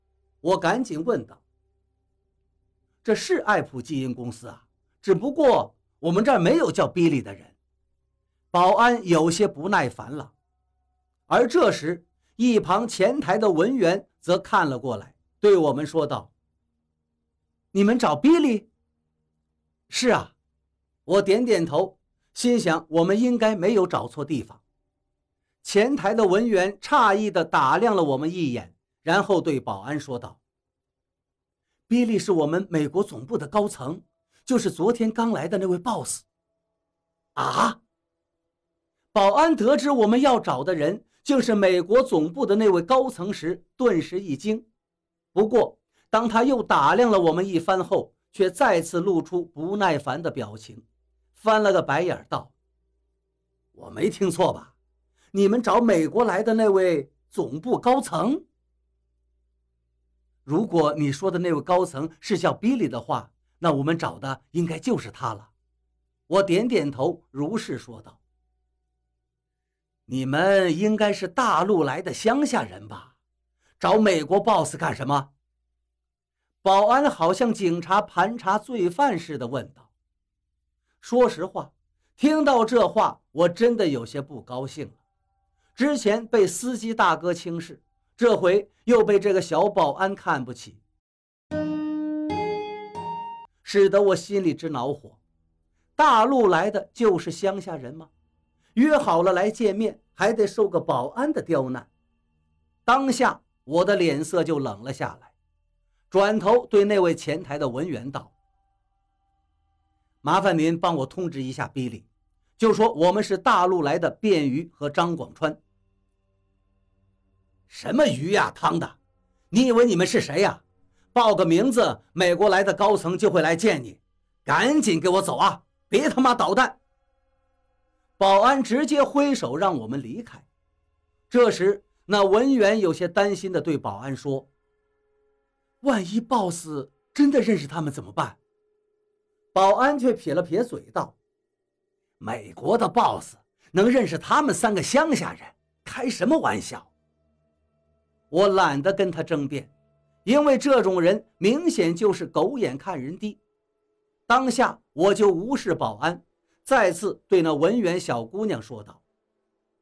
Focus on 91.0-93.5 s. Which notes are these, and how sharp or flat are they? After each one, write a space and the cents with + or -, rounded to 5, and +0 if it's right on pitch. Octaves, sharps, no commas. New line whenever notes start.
D#4 -35
G#4 +15
A#5 -10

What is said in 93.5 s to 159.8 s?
使得我心里直恼火。大陆来的就是乡下人吗？约好了来见面，还得受个保安的刁难。当下，我的脸色就冷了下来，转头对那位前台的文员道：“麻烦您帮我通知一下比利，就说我们是大陆来的卞鱼和张广川。”“什么鱼呀汤的？你以为你们是谁呀？报个名字，美国来的高层就会来见你。赶紧给我走啊！别他妈捣蛋！”保安直接挥手让我们离开。这时。那文员有些担心地对保安说：“万一 boss 真的认识他们怎么办？”保安却撇了撇嘴道：“美国的 boss 能认识他们三个乡下人？开什么玩笑！”我懒得跟他争辩，因为这种人明显就是狗眼看人低。当下我就无视保安，再次对那文员小姑娘说道。